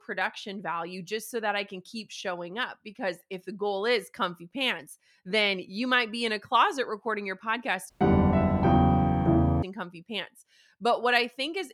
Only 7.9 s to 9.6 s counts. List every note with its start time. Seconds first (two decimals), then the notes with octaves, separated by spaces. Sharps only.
8.01 F#1 E2 D3 G3 F#5
8.33 E5
8.63 E2 C#3 F#3 G5
9.26 E2 C#3 E3 A3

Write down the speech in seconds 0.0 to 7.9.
production value just so that I can keep showing up. Because if the goal is comfy pants, then you might be in a closet recording your podcast